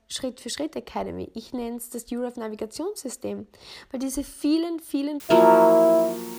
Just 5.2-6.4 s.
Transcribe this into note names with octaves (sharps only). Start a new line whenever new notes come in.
F3 F#3 A#3 E4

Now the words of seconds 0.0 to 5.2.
Schritt für Schritt Academy. Ich nenne es das UREF Navigationssystem, weil diese vielen, vielen,